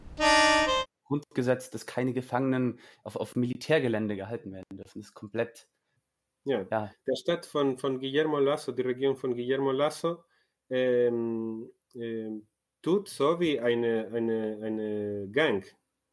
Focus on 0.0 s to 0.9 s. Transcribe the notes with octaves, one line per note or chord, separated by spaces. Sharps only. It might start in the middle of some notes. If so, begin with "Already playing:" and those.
D4 D#4
C5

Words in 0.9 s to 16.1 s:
Grundgesetz, dass keine Gefangenen auf, auf Militärgelände gehalten werden dürfen. Das ist komplett. Ja, ja. der Stadt von, von Guillermo Lasso, die Regierung von Guillermo Lasso, ähm, ähm, tut so wie eine, eine, eine Gang.